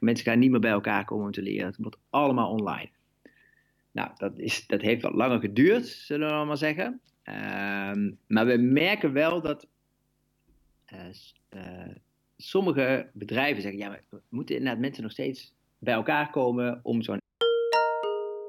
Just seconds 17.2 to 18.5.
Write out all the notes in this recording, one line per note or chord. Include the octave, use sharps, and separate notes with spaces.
A#4
D#5 A#5 F6
G#4